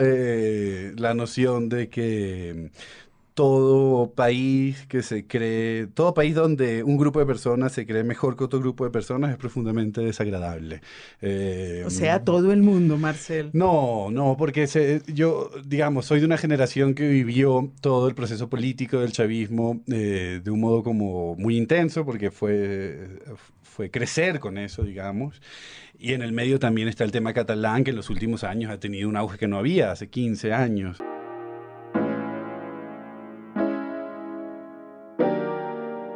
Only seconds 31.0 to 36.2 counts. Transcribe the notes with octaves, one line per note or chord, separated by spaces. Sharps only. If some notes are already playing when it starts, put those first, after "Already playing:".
Already playing: A#2 D#4 G4
A2 E3 G#3 C#4 F4
G#3 C#4 E4
D#3 F#3 A#3 D4 G4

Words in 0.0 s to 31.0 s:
Eh, la noción de que todo país que se cree, todo país donde un grupo de personas se cree mejor que otro grupo de personas es profundamente desagradable. Eh, O sea, todo el mundo, Marcel. no, no, porque se- yo, digamos, soy de una generación que vivió todo el proceso político del chavismo eh, de un modo como muy intenso, porque fue, fue crecer con eso, digamos. Y en el medio también está el tema catalán, que en los últimos años ha tenido un auge que no había, hace 15 años.